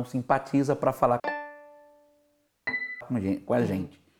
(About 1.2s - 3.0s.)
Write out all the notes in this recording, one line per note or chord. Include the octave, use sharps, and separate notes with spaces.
D4 A5
B6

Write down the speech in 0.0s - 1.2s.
simpatiza para falar